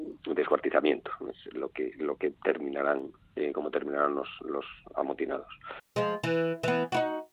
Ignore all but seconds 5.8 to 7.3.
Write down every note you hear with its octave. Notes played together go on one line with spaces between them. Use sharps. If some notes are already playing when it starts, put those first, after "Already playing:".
F3 G#3
E3
E3 B3
D#4 E4 F#4